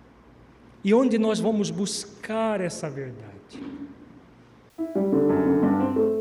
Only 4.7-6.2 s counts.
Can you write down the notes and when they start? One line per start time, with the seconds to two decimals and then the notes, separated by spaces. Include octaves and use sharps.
4.78 E4
4.95 G3
5.12 D3
5.29 F#2
5.46 D3
5.63 G2
5.80 C4
5.96 A3